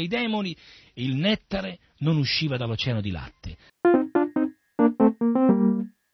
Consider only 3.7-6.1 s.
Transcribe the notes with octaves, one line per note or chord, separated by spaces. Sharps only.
F4
C4 D#4
D4 F4
C4 D#4
A#3 D4
A3 C4
A#3
C4
G3 A#3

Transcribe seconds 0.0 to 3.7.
i demoni, il nettare non usciva dall'oceano di latte.